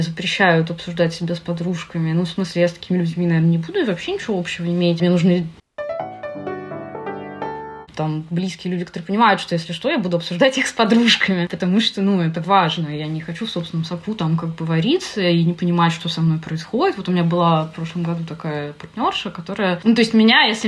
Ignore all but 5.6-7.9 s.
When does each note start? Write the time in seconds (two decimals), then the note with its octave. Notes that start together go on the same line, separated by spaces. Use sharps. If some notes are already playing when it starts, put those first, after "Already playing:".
5.78 D5
5.89 E5
6.00 A1 F#5
6.23 D5
6.35 G2 D3
6.47 F#4
6.71 A1 E4
6.95 A4
7.06 G2 D3 G4
7.42 D2 A4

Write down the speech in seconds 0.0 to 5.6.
запрещают обсуждать себя с подружками, ну, в смысле, я с такими людьми, наверное, не буду и вообще ничего общего иметь. Мне нужны